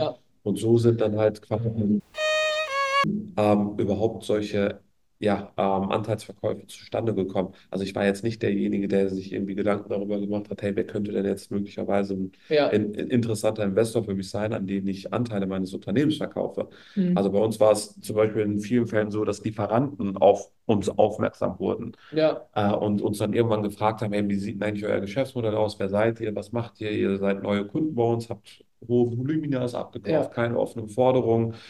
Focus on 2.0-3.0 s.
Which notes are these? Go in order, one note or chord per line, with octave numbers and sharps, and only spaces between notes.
D#5
C#5